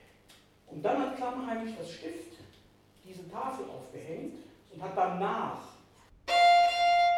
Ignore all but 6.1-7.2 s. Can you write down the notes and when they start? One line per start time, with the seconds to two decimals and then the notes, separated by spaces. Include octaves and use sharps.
6.28 F5
6.67 F5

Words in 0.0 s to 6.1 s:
Und dann hat klammheimlich das Stift diese Tafel aufgehängt und hat danach